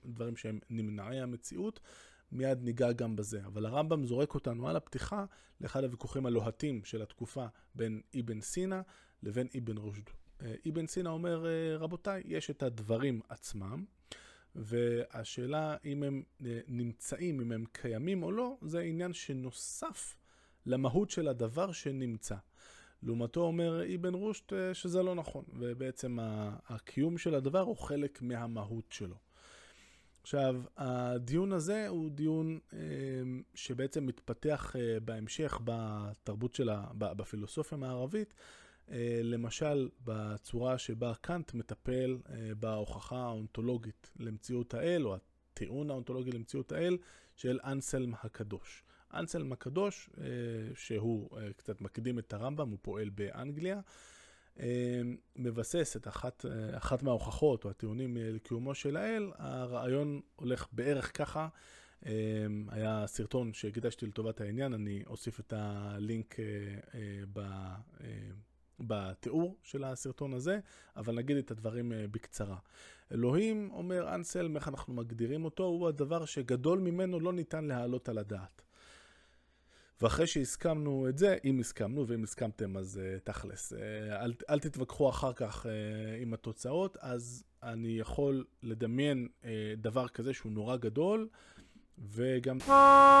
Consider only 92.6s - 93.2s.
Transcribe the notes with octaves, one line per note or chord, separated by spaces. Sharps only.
C#4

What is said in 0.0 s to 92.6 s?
דברים שהם נמנעי המציאות. מיד ניגע גם בזה. אבל הרמב"ם זורק אותנו על הפתיחה לאחד הוויכוחים הלוהטים של התקופה בין אבן סינא לבין אבן רושד. אה, אבן סינא אומר, אה, רבותיי, יש את הדברים עצמם, והשאלה אם הם נמצאים, אם הם קיימים או לא, זה עניין שנוסף למהות של הדבר שנמצא. לעומתו אומר אבן רושט אה, שזה לא נכון, ובעצם הקיום של הדבר הוא חלק מהמהות שלו. עכשיו, הדיון הזה הוא דיון אה, שבעצם מתפתח אה, בהמשך בתרבות שלה, בפילוסופיה המערבית, למשל בצורה שבה קאנט מטפל בהוכחה האונתולוגית למציאות האל, או הטיעון האונתולוגי למציאות האל של אנסלם הקדוש. אנסלם הקדוש, אה, שהוא אה, קצת מקדים את הרמב"ם, הוא פועל באנגליה, אה, מבסס את אחת, אחת מההוכחות או הטיעונים לקיומו של האל, הרעיון הולך בערך ככה. היה סרטון שהקדשתי לטובת העניין, אני אוסיף את הלינק ב... בתיאור של הסרטון הזה, אבל נגיד את הדברים בקצרה. אלוהים, אומר אנסלם, איך אנחנו מגדירים אותו, הוא הדבר שגדול ממנו לא ניתן להעלות על הדעת. ואחרי שהסכמנו את זה, אם הסכמנו, ואם הסכמתם אז uh, תכלס, uh, אל, אל תתווכחו אחר כך uh, עם התוצאות, אז אני יכול לדמיין uh, דבר כזה שהוא נורא גדול, וגם